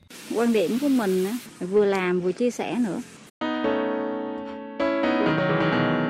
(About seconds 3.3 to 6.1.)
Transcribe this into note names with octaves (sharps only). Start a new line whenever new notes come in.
B3 D#4
A3 C#4
C#4 E4
B3 D#4
G#3
D#3 F#3
D#3 F#3
E3 G#3
D#3 F#3
B2 D#3
B2